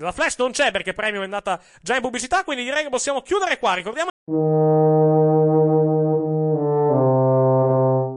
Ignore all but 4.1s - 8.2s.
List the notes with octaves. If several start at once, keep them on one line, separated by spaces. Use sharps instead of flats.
D#3
D#3
D3
C3
C3